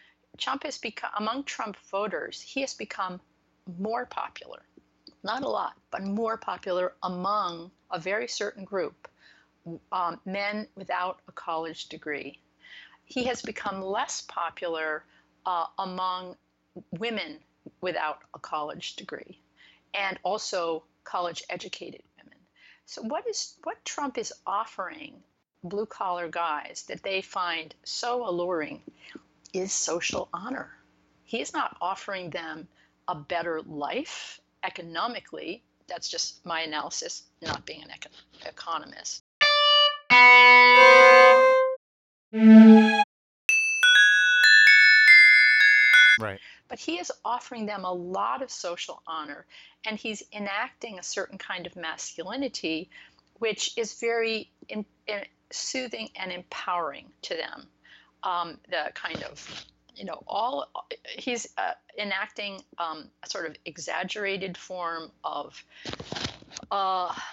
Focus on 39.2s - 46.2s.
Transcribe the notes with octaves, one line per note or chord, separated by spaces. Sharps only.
D5
B3
C5
A3
G#5
E7
F#6
G#6
A6
C#7
C7
G#6
F#6